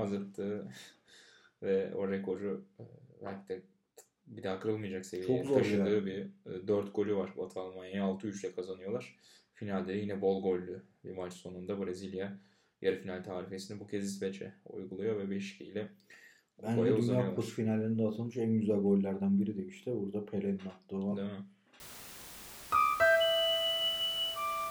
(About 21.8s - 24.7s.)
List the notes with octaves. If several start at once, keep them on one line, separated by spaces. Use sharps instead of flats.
D6 D#6
E5 G6
F#7
D6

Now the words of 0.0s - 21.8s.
azıttığı ve o rekoru e, belki de bir daha kırılmayacak seviyeye taşıdığı yani. bir e, 4 golü var Batı Almanya'ya 6-3 ile kazanıyorlar. Finalde yine bol gollü bir maç sonunda Brezilya yarı final tarifesini bu kez İsveç'e uyguluyor ve 5-2 ile Bence Dünya uzanıyorlar. Kupası finallerinde atılmış en güzel gollerden biri de işte burada Pele'nin attığı o